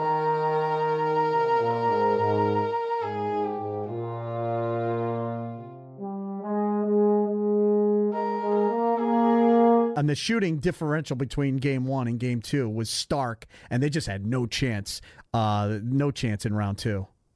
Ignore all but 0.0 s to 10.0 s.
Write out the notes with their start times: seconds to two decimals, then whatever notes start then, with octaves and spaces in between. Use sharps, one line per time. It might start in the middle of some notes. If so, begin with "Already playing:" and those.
Already playing: D#3 A#4
1.32 C3
1.60 A#2
1.89 G#2
2.17 G#2
3.02 G#2 G#4
3.31 G#2
3.44 G4
3.59 G#2
3.87 A#2 F4
5.58 C3
5.99 G3
6.43 G#3
6.85 G#3
7.28 G#3
8.13 G#3 A#4
8.41 G#3
8.55 A#4
8.70 A#3
8.97 A#3 G#4